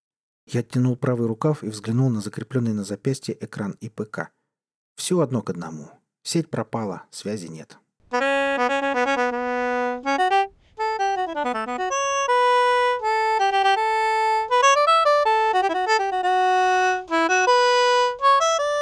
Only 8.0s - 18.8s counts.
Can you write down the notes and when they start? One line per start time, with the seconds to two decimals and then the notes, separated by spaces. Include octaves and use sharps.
8.13 B3
8.20 C#4
8.57 B3
8.69 C#4
8.81 C#4
8.94 B3
9.05 C#4
9.17 B3
9.31 B3
10.05 C#4
10.18 F#4
10.30 G4
10.79 A4
10.99 G4
11.16 F#4
11.26 E4
11.35 D4
11.44 B3
11.54 A3
11.66 B3
11.78 F#4
11.90 C#5
12.28 B4
13.02 A4
13.39 G4
13.51 G4
13.64 G4
13.76 A4
14.51 B4
14.63 C#5
14.75 D5
14.87 E5
15.05 D5
15.25 A4
15.54 F#4
15.62 G4
15.69 E4
15.74 F#4
15.87 A4
15.99 G4
16.12 F#4
16.23 F#4
17.10 E4
17.28 F#4
17.47 B4
18.21 C#5
18.40 E5
18.59 D5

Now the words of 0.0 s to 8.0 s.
Я оттянул правый рукав и взглянул на закрепленный на запястье экран ИПК. Все одно к одному. Сеть пропала, связи нет.